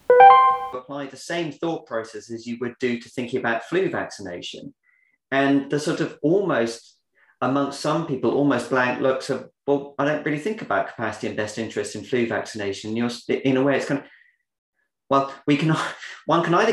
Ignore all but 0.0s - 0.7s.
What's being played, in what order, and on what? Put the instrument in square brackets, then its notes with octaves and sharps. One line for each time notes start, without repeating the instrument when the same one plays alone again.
[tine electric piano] B4
G5
C6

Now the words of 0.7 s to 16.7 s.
apply the same thought process as you would do to thinking about flu vaccination. And the sort of almost amongst some people, almost blank looks of, well, I don't really think about capacity and best interest in flu vaccination. You're in a way, it's kind of well, we can one can either